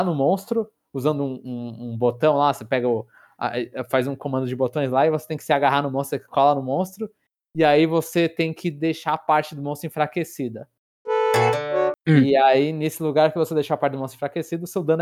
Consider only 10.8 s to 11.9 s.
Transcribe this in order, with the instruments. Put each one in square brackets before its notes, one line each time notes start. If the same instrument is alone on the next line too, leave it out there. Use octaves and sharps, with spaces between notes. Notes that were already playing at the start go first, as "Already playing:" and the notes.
[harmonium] A4 B4
[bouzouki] A#2 F#4
D3
[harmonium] F#4 C#5